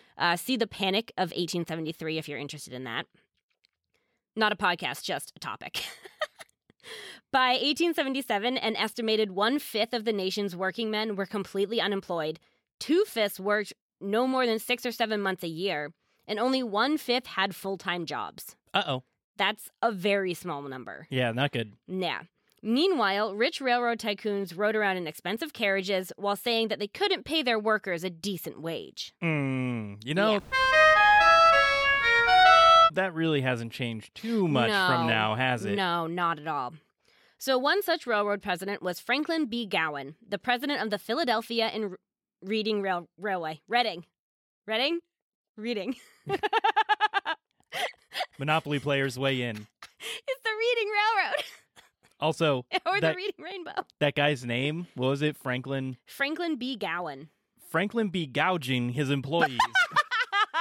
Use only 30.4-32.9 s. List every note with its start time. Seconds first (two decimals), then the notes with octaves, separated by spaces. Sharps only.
30.53 C5
30.72 D#5
30.96 G#5
31.20 E5
31.52 C#5
32.02 A#4
32.27 F#5
32.45 E5